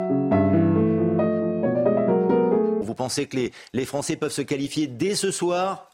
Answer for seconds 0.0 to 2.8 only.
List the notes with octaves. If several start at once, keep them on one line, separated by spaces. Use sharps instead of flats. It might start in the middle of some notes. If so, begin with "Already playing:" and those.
Already playing: F#3 E5
C#3
G2 E5
E3
A3
F3
A3 D#5
F3
B2 C#5
D5
G#3 D#5
E5
F#3 A#4
B3 A#4
A3 G#4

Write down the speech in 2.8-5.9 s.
Vous pensez que les, Français peuvent se qualifier dès ce soir?